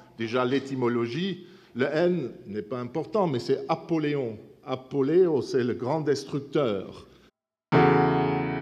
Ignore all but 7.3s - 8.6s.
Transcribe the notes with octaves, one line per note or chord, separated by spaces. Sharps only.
E2 C#3 A3 F#4